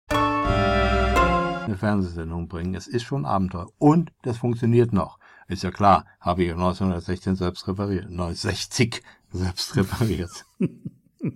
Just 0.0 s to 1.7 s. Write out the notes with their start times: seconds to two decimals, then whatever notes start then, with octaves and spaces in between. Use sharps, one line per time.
0.11 A2 D4 A4 C#6
0.45 B1 G#2 G3 E5 F5
1.16 D#3 F3 C#4 F4 C5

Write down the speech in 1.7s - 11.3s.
eine Fernsehsendung bringen. Es ist schon Abenteuer. Und das funktioniert noch. Ist ja klar, habe ich 1916 selbst repariert. 1960 selbst repariert.